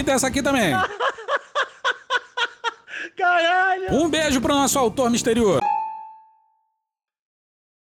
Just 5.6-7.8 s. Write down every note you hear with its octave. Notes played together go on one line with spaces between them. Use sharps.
G#5 A5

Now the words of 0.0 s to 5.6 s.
E dessa aqui também. Caralho! Um beijo pro nosso autor misterioso.